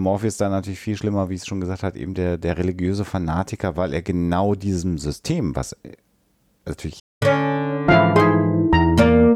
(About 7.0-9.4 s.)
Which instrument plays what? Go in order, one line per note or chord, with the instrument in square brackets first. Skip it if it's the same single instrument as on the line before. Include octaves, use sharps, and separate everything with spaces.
[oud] D3 C#4
[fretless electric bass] G#2 E3 F3 [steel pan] E4 F5
[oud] D#4 E4 [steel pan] G#4 C6
[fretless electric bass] E2 [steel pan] A#5
[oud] A#3 A#4 D5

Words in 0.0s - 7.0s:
Morpheus da natürlich viel schlimmer, wie es schon gesagt hat, eben der, der religiöse Fanatiker, weil er genau diesem System, was äh, natürlich